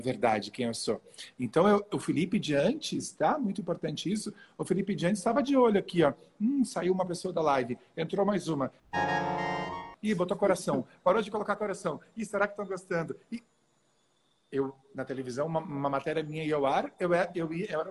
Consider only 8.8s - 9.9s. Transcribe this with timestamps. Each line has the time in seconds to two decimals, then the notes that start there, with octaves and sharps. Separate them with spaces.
8.93 F#2 D3 F3 G#5 A#5
9.08 G#5 A#5
9.37 A#5 C6
9.72 C#6